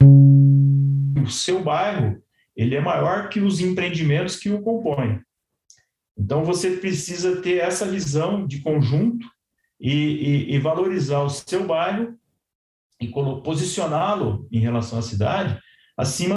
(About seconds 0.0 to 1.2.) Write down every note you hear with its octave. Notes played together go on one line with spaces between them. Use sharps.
C#3